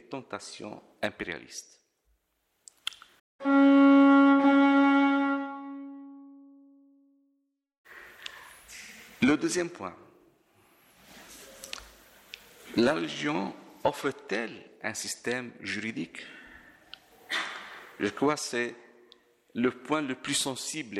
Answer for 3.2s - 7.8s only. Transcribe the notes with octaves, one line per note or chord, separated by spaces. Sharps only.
C#4
C#4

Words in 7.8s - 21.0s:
Le deuxième point, la religion offre-t-elle un système juridique? Je crois que c'est le point le plus sensible